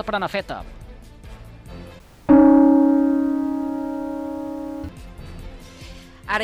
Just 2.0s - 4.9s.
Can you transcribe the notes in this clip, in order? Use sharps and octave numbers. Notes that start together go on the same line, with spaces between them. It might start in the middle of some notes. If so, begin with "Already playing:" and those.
C#4 D#4